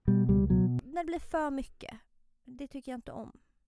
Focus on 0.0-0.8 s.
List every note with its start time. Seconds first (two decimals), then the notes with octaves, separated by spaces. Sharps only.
0.08 B2 G3
0.28 C#2 G3
0.50 B2 F#3